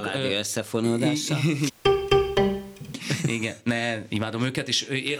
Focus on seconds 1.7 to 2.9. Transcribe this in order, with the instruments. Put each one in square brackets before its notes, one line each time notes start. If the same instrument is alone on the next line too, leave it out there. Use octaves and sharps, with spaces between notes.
[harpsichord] G4
G4
G3